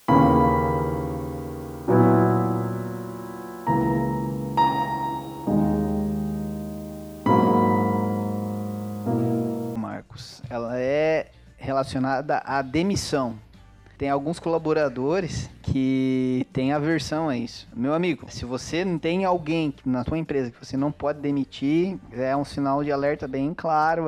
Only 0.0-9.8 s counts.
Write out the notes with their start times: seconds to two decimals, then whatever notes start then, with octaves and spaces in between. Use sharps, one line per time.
0.08 D#2 C#3 E3 A#3 C#4 B5
1.88 A#2 F#3 B3 E4
3.67 C#2 C#3 E3 A#3 E4 A#5
4.57 A#5
5.47 D#2 D#3 G#3 D#4
7.26 G#2 F#3 A#3 B5
9.05 B2 A#3 E4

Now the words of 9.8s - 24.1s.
Marcos, ela é relacionada à demissão. Tem alguns colaboradores que têm aversão a isso. Meu amigo, se você não tem alguém na sua empresa que você não pode demitir, é um sinal de alerta bem claro